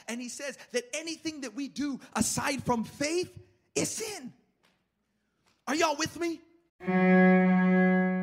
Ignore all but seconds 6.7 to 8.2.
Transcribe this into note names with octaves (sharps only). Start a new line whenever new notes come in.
F#3
F#3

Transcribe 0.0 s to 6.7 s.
And he says that anything that we do aside from faith is sin. Are y'all with me?